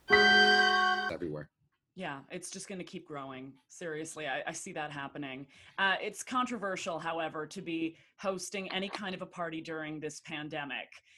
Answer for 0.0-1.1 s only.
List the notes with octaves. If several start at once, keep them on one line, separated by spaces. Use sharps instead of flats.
G#3 F#4 G6 B6